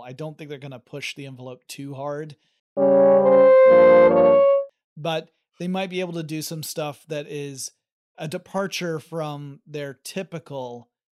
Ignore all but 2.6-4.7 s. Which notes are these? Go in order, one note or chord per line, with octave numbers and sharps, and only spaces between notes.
C#3 G3 C#4 C#5
C5
G2 F3 A#3
C#5